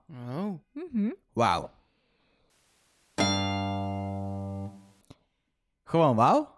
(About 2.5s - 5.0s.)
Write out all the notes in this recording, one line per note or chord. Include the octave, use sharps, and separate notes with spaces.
G2 F5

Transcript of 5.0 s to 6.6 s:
Gewoon wauw?